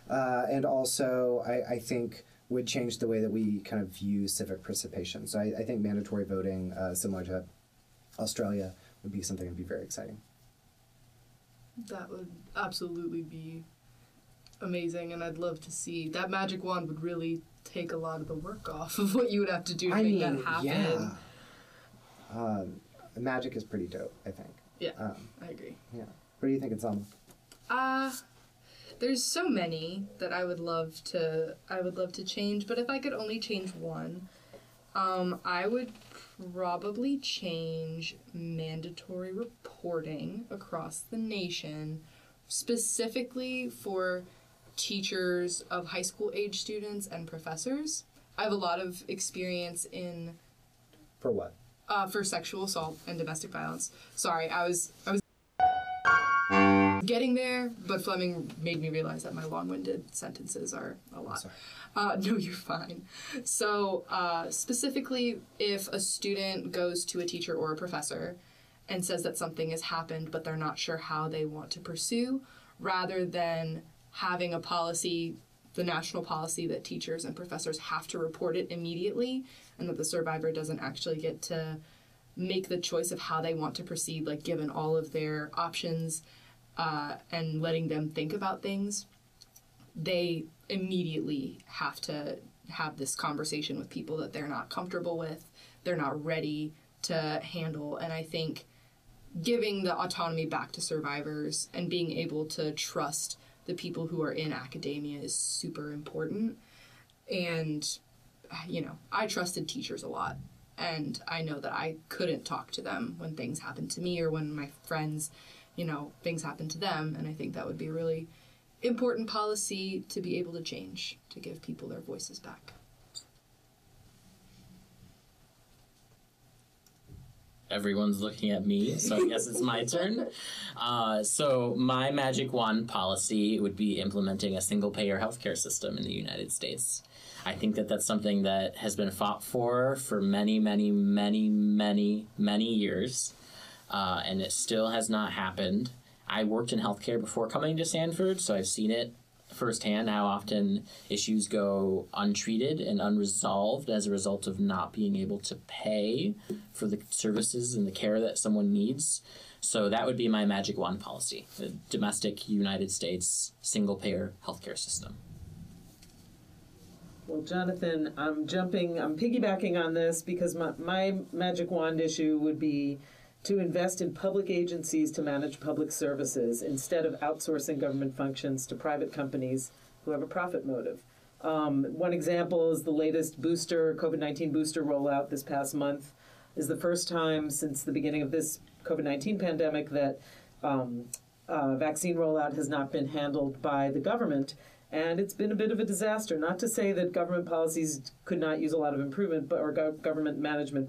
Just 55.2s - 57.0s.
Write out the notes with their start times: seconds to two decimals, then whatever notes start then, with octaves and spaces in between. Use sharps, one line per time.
55.60 F#5
56.05 C#6 F6 G6
56.51 G2